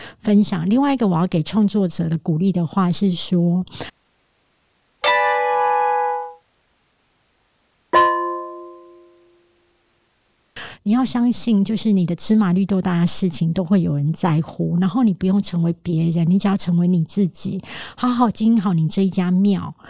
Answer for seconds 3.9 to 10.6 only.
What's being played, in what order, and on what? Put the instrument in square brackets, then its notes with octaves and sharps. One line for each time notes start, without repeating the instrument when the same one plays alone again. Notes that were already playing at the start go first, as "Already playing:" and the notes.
[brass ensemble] B4 G#5 [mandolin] D5 A5 B5
[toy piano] F4 C5 D#5 C6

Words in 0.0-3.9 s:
分享。另外一个，我要给创作者的鼓励的话是说，